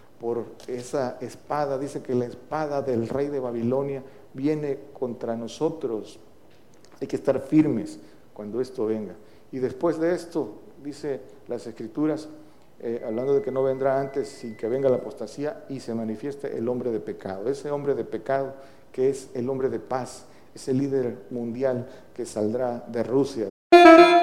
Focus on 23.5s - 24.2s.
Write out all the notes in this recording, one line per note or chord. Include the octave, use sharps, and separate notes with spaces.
F4
E4
F4